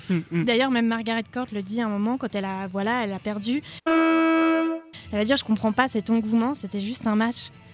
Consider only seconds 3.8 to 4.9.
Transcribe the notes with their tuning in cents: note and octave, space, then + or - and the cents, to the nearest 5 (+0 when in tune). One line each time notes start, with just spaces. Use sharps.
E4 -25